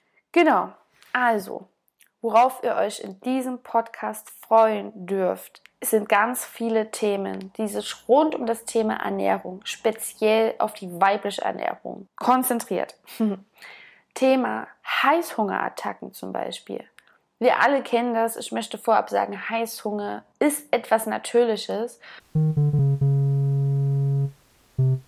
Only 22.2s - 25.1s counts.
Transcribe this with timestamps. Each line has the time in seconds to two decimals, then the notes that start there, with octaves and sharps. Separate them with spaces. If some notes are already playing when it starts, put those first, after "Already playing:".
22.35 D#3
22.57 D3
22.73 D3
22.79 C#3
23.01 C#3
24.78 C3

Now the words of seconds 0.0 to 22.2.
Genau. Also, Worauf ihr euch in diesem Podcast freuen dürft, sind ganz viele Themen, die sich rund um das Thema Ernährung, speziell auf die weibliche Ernährung, konzentriert. Thema Heißhungerattacken zum Beispiel. Wir alle kennen das. Ich möchte vorab sagen, Heißhunger ist etwas Natürliches,